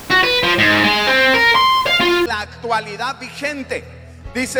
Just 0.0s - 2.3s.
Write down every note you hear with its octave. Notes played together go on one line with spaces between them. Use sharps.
F#4
B4
F3
G#2
G#3
C4
A#4
C6
F5
F4